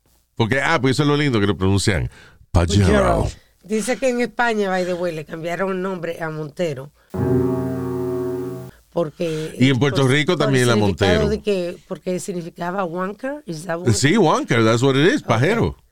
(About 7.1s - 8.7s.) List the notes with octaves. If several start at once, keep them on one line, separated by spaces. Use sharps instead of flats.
F#2 C3